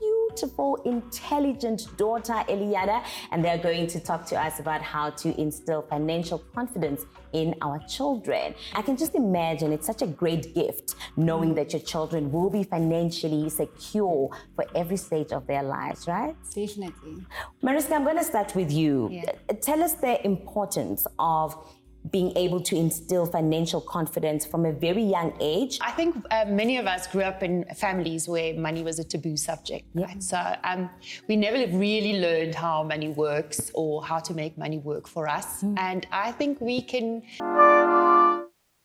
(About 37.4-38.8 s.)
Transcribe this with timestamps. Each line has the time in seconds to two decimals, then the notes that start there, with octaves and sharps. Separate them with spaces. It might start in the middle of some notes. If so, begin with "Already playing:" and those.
Already playing: G#3 B3 D4 F4
37.56 D5 D6
37.84 D5 D6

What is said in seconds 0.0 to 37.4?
beautiful, intelligent daughter, Eliana, and they're going to talk to us about how to instill financial confidence in our children. I can just imagine it's such a great gift knowing that your children will be financially secure for every stage of their lives, right? Definitely. Mariska, I'm going to start with you. Yeah. Tell us the importance of being able to instill financial confidence from a very young age. I think uh, many of us grew up in families where money was a taboo subject, right? So um, we never really learned how money works or how to make money work for us. And I think we can,